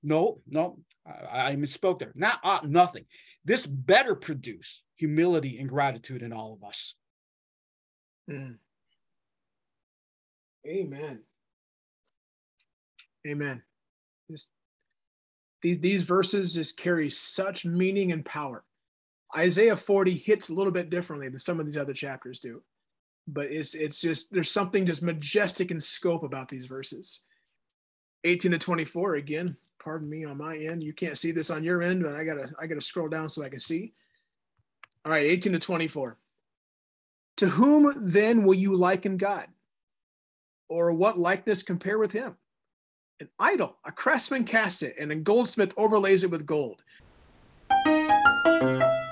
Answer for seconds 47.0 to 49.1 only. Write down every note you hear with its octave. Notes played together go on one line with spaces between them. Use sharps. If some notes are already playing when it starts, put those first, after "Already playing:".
G5
D#4
G#5
F6
E4
C3
E5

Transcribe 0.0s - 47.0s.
No, no, I, I misspoke there. Not ought, nothing. This better produce humility and gratitude in all of us. Mm. Amen. Amen. These, these verses just carry such meaning and power. Isaiah 40 hits a little bit differently than some of these other chapters do. but it's it's just there's something just majestic in scope about these verses. 18 to 24 again. Pardon me on my end. You can't see this on your end, but I gotta I gotta scroll down so I can see. All right, 18 to 24. To whom then will you liken God? Or what likeness compare with him? An idol, a craftsman casts it, and a goldsmith overlays it with gold